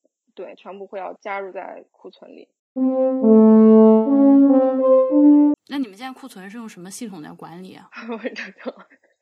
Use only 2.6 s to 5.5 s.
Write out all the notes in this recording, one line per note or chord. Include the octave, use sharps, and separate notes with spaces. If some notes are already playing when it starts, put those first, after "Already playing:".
C4
A3
C#4
C4
C5
D4